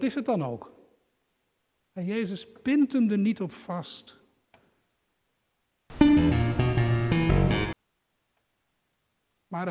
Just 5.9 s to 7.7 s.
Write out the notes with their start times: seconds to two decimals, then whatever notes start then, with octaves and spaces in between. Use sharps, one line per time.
6.01 D4
6.17 E2
6.31 A#2
6.59 B2
6.77 A#2
7.11 E3
7.29 F#1
7.50 G#2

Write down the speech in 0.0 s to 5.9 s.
is het dan ook. En Jezus pint hem er niet op vast.